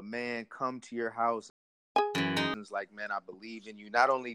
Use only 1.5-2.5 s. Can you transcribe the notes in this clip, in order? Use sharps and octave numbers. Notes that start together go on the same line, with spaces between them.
G#4 G#5
F#2 E3
G#3 D#4